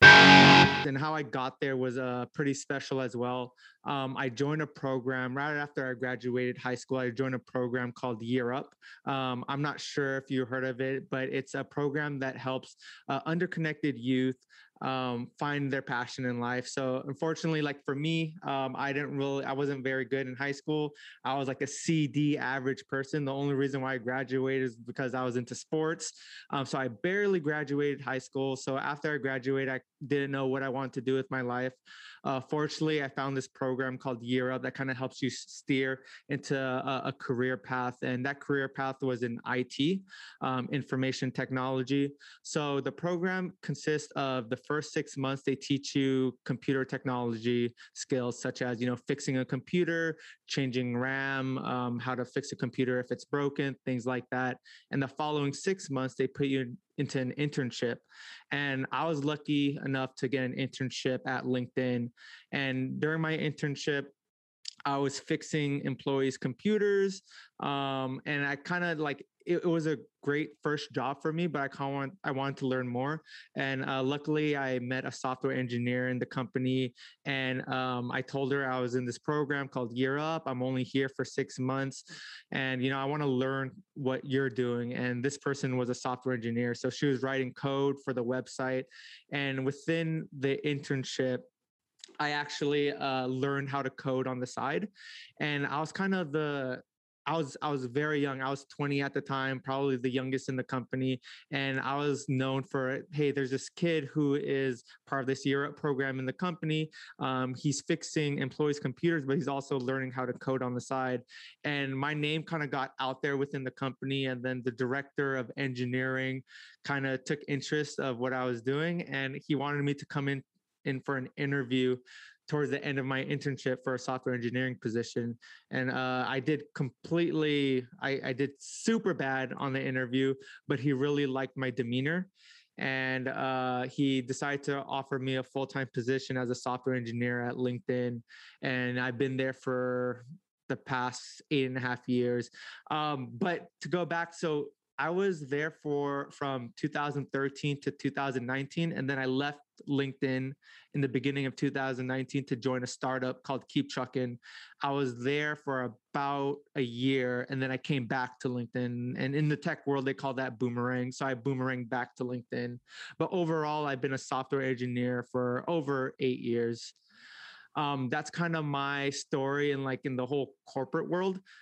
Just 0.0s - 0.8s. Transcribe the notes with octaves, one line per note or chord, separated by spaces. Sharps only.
F#2 C#3 G6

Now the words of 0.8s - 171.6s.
And how I got there was uh, pretty special as well. Um, I joined a program right after I graduated high school. I joined a program called Year Up. Um, I'm not sure if you heard of it, but it's a program that helps uh, underconnected youth um, find their passion in life. So unfortunately, like for me, um, I didn't really, I wasn't very good in high school. I was like a CD average person. The only reason why I graduated is because I was into sports. Um, so I barely graduated high school. So after I graduated, I didn't know what I wanted to do with my life. Uh, fortunately, I found this program called Year Up that kind of helps you steer into a, a, career path. And that career path was in IT, um, information technology. So the program consists of the first six months, they teach you computer technology skills such as, you know, fixing a computer, changing RAM, um, how to fix a computer if it's broken, things like that. And the following six months, they put you into an internship. And I was lucky enough to get an internship at LinkedIn. And during my internship, I was fixing employees' computers. Um, and I kind of like it, it, was a great first job for me, but I kind of want I wanted to learn more. And uh, luckily, I met a software engineer in the company, and um, I told her I was in this program called Year Up. I'm only here for six months, and you know I want to learn what you're doing. And this person was a software engineer, so she was writing code for the website, and within the internship. I actually uh, learned how to code on the side, and I was kind of the I was I was very young. I was 20 at the time, probably the youngest in the company, and I was known for hey, there's this kid who is part of this Up program in the company. Um, he's fixing employees' computers, but he's also learning how to code on the side. And my name kind of got out there within the company, and then the director of engineering kind of took interest of what I was doing, and he wanted me to come in in for an interview towards the end of my internship for a software engineering position. And uh, i did completely I, I did super bad on the interview but he really liked my demeanor. And uh, he decided to offer me a full-time position as a software engineer at linkedin. And i've been there for the past eight and a half years. Um, but to go back so I was there for from 2013 to 2019, and then I left LinkedIn in the beginning of 2019 to join a startup called KeepTruckin. I was there for about a year, and then I came back to LinkedIn. And in the tech world, they call that boomerang. So I boomerang back to LinkedIn. But overall, I've been a software engineer for over eight years. Um, that's kind of my story and like in the whole corporate world